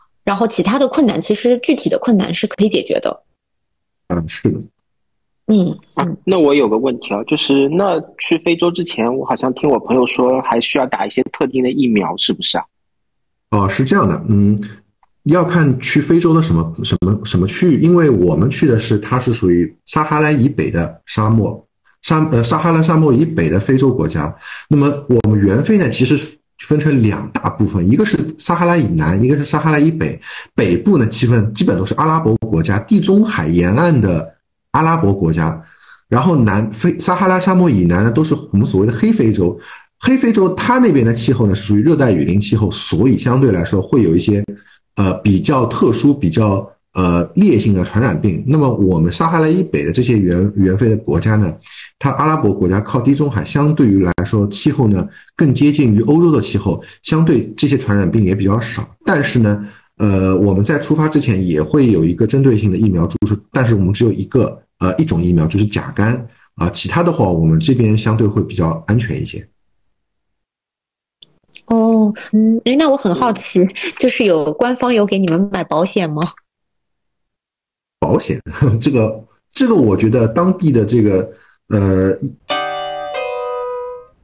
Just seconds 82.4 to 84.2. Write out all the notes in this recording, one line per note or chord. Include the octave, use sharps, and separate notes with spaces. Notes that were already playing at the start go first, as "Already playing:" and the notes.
D#4 G4 D5 F#5
B4 C5 D#5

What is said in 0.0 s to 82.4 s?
然后其他的困难，其实具体的困难是可以解决的。嗯，是的。嗯啊，那我有个问题啊，就是那去非洲之前，我好像听我朋友说还需要打一些特定的疫苗，是不是啊？哦，是这样的，嗯，要看去非洲的什么什么什么区域，因为我们去的是它是属于撒哈拉以北的沙漠，沙呃撒哈拉沙漠以北的非洲国家。那么我们援非呢，其实分成两大部分，一个是撒哈拉以南，一个是撒哈拉以北。北部呢，基本基本都是阿拉伯国家，地中海沿岸的。阿拉伯国家，然后南非撒哈拉沙漠以南呢，都是我们所谓的黑非洲。黑非洲它那边的气候呢是属于热带雨林气候，所以相对来说会有一些呃比较特殊、比较呃烈性的传染病。那么我们撒哈拉以北的这些原原非的国家呢，它阿拉伯国家靠地中海，相对于来说气候呢更接近于欧洲的气候，相对这些传染病也比较少。但是呢。呃，我们在出发之前也会有一个针对性的疫苗注射，但是我们只有一个呃一种疫苗，就是甲肝啊，其他的话我们这边相对会比较安全一些。哦，嗯，哎，那我很好奇，就是有官方有给你们买保险吗？保险，这个这个，我觉得当地的这个呃